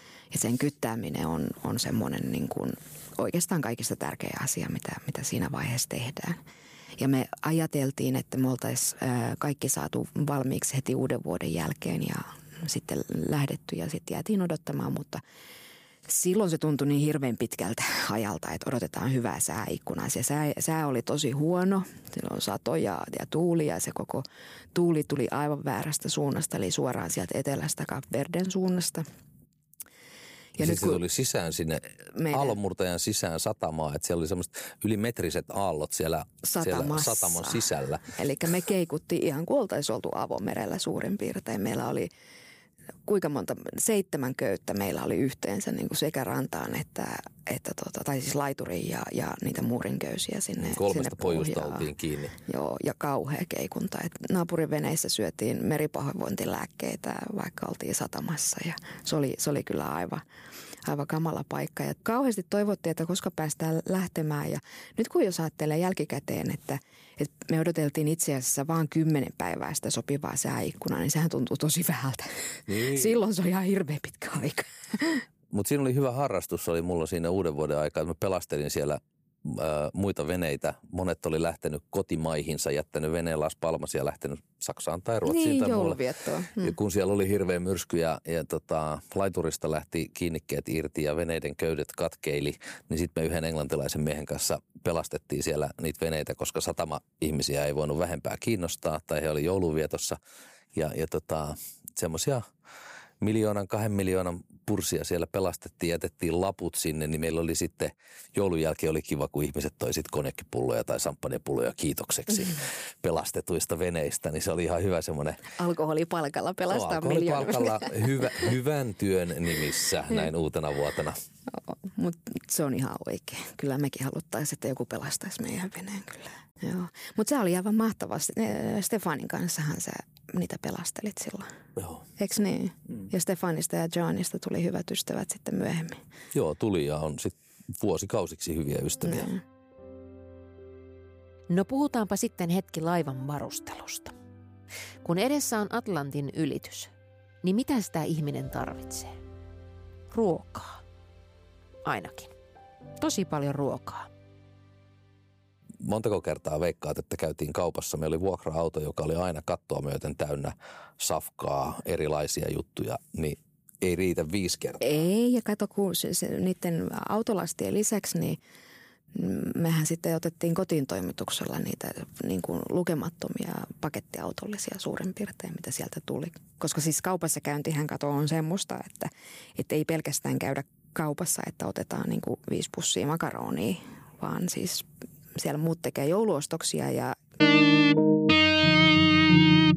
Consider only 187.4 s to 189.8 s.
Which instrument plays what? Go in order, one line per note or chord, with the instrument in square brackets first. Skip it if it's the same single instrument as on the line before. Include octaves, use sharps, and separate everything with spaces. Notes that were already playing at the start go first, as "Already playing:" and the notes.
Already playing: [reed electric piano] D#3 G#3 D#4 A#4 [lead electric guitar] D4
[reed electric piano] D#3
G#3 D#4 A#4
[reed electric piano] F#2 [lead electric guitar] D#4
[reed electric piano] D3 F3
F#2
D3 F3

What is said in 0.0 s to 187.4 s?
ja sen kyttääminen on, on semmoinen niin kuin oikeastaan kaikista tärkeä asia, mitä, mitä siinä vaiheessa tehdään. Ja me ajateltiin, että me oltaisiin kaikki saatu valmiiksi heti uuden vuoden jälkeen ja sitten lähdetty ja sitten jäätiin odottamaan, mutta– silloin se tuntui niin hirveän pitkältä ajalta, että odotetaan hyvää sääikkunaa. Se sää, sää oli tosi huono, silloin satoja ja tuuli ja se koko tuuli tuli aivan väärästä suunnasta, eli suoraan sieltä etelästä Verden suunnasta. Ja, ja nyt, se tuli sisään sinne meidän... aallonmurtajan sisään satamaan, että siellä oli semmoiset ylimetriset aallot siellä, siellä satamon sisällä. Eli me keikuttiin ihan kuin oltaisiin oltu avomerellä suurin piirtein. Meillä oli kuinka monta, seitsemän köyttä meillä oli yhteensä niin kuin sekä rantaan että, että tota, tai siis laituriin ja, ja niitä muurinköysiä sinne Kolmesta sinne pojusta oltiin kiinni. Joo, ja kauhea keikunta. Et naapurin veneissä syötiin meripahoinvointilääkkeitä, vaikka oltiin satamassa ja se oli, se oli kyllä aivan, aivan kamala paikka. Ja kauheasti toivottiin, että koska päästään lähtemään. Ja nyt kun jos ajattelee jälkikäteen, että, että me odoteltiin itse asiassa vain kymmenen päivää sitä sopivaa sääikkunaa, niin sehän tuntuu tosi vähältä. Niin. Silloin se on ihan hirveän pitkä aika. Mutta siinä oli hyvä harrastus, oli mulla siinä uuden vuoden aikaa. Mä pelastelin siellä muita veneitä. Monet oli lähtenyt kotimaihinsa, jättänyt veneen Las Palmasia ja lähtenyt Saksaan tai Ruotsiin. Niin, jouluviettoa. Hmm. Kun siellä oli hirveä myrsky ja, ja tota, laiturista lähti kiinnikkeet irti ja veneiden köydet katkeili, niin sitten me yhden englantilaisen miehen kanssa pelastettiin siellä niitä veneitä, koska satama-ihmisiä ei voinut vähempää kiinnostaa tai he oli jouluvietossa. Ja, ja tota, semmoisia miljoonan, kahden miljoonan pursia siellä pelastettiin, jätettiin laput sinne, niin meillä oli sitten joulun jälkeen oli kiva, kun ihmiset toi sitten konekipulloja tai samppanjapulloja kiitokseksi mm. pelastetuista veneistä, niin se oli ihan hyvä semmoinen. Alkoholipalkalla pelastaa no, alkoholipalkalla hyvä, hyvän työn nimissä näin uutena vuotena. Mutta se on ihan oikein. Kyllä mekin haluttaisiin, että joku pelastaisi meidän veneen kyllä. Mutta se oli aivan mahtavaa. Stefanin kanssahan sä niitä pelastelit silloin. Joo. Eikö niin? Mm. Ja Stefanista ja Johnista tuli hyvät ystävät sitten myöhemmin. Joo, tuli ja on sitten vuosikausiksi hyviä ystäviä. Mm. No puhutaanpa sitten hetki laivan varustelusta. Kun edessä on Atlantin ylitys, niin mitä sitä ihminen tarvitsee? Ruokaa. Ainakin. Tosi paljon ruokaa montako kertaa veikkaat, että käytiin kaupassa. Meillä oli vuokra-auto, joka oli aina kattoa myöten täynnä safkaa, erilaisia juttuja, niin ei riitä viisi kertaa. Ei, ja kato, kun se, se, niiden autolastien lisäksi, niin mehän sitten otettiin kotiin toimituksella niitä niin kuin lukemattomia pakettiautollisia suurin piirtein, mitä sieltä tuli. Koska siis kaupassa käyntihän kato on semmoista, että, että ei pelkästään käydä kaupassa, että otetaan niin kuin viisi pussia makaronia, vaan siis siellä muut tekee jouluostoksia ja